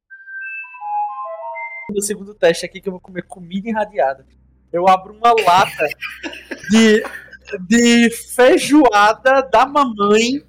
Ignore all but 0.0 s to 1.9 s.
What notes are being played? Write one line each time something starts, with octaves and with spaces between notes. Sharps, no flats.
G6
E7
B5
G#5
C6
E5
A#5
C7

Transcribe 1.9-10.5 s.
meu segundo teste aqui que eu vou comer comida irradiada. Eu abro uma lata de, de feijoada da mamãe